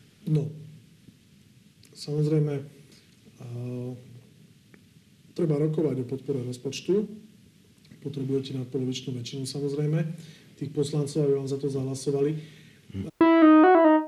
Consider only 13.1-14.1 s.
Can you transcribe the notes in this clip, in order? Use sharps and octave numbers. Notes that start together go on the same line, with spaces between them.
E4
D#4
F#4
E4
D#4